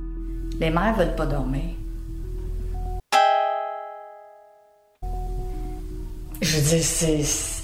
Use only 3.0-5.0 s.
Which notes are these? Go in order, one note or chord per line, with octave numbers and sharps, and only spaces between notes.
G#4 D#5 E5 G5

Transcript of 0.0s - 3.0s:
Les mères veulent pas dormir.